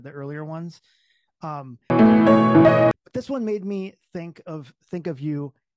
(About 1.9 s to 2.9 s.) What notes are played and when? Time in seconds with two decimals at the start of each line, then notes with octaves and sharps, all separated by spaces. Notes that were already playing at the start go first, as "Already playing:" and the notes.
Already playing: B2 E3 C#5
1.99 A3
2.27 A3 C#5
2.55 E3
2.65 D#5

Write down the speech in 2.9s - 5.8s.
but this one made me think of think of you